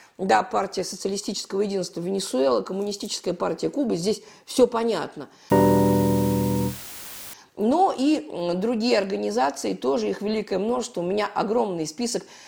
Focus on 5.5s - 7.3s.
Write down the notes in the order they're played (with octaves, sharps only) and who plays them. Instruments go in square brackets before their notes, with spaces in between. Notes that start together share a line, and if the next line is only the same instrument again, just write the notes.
[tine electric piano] E2 B2 G3 D4 B4 A#5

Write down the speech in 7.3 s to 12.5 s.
Но и другие организации, тоже их великое множество. У меня огромный список.